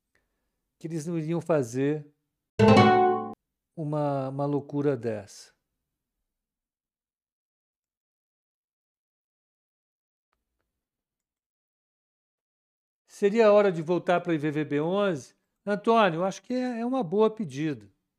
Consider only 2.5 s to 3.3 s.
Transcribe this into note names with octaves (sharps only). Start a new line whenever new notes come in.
A3
C4
F#4